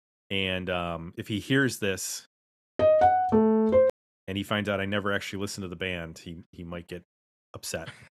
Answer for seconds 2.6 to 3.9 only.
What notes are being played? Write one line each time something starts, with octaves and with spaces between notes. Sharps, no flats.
D#5
F#5
A3
C5